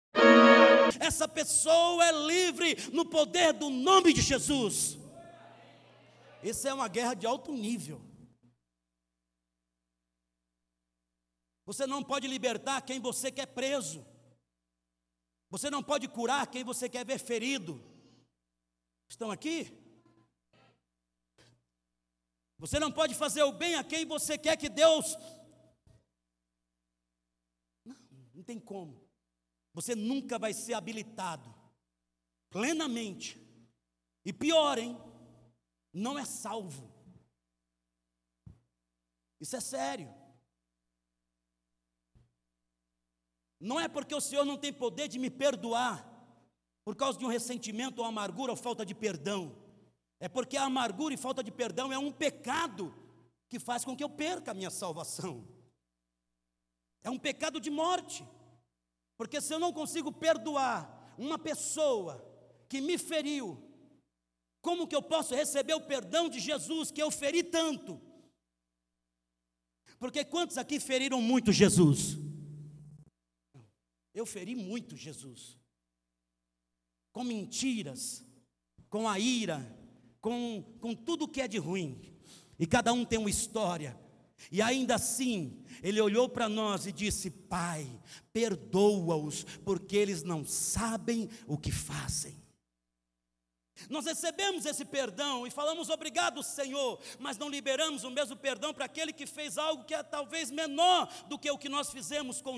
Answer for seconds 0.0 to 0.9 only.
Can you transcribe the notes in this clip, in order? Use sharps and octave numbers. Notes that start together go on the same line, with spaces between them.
A#3 B3 E4 A#4 C#5 D#5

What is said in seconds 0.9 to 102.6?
Essa pessoa é livre livre no poder do nome de Jesus. Isso é uma guerra de alto nível. Você não pode libertar quem você quer preso. Você não pode curar quem você quer ver ferido. Estão aqui? Você não pode fazer o bem a quem você quer que Deus. Não, não tem como. Você nunca vai ser habilitado plenamente. E pior, hein? Não é salvo. Isso é sério. Não é porque o Senhor não tem poder de me perdoar, por causa de um ressentimento ou amargura ou falta de perdão. É porque a amargura e falta de perdão é um pecado que faz com que eu perca a minha salvação. É um pecado de morte. Porque se eu não consigo perdoar uma pessoa que me feriu, como que eu posso receber o perdão de Jesus que eu feri tanto? Porque quantos aqui feriram muito Jesus? Eu feri muito Jesus. com mentiras, com a ira, com, com tudo que é de ruim. E cada um tem uma história. E ainda assim, ele olhou para nós e disse: Pai, perdoa-os, porque eles não sabem o que fazem. Nós recebemos esse perdão e falamos obrigado, Senhor, mas não liberamos o mesmo perdão para aquele que fez algo que é talvez menor do que o que nós fizemos com